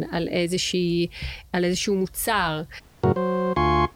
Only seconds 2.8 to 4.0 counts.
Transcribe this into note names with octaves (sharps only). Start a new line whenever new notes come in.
F#2 A2 C#3 F#4 A#4
F#3 C5
D2 F4 G#5 C6 C#6